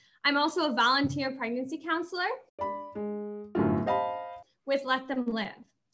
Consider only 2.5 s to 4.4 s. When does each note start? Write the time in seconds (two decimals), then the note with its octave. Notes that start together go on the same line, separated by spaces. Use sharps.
2.59 D5 B5
2.95 G#3
3.55 G1 F#2 A2 F4
3.86 C5 D#5 F5 A5 B5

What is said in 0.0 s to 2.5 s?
I'm also a volunteer pregnancy counselor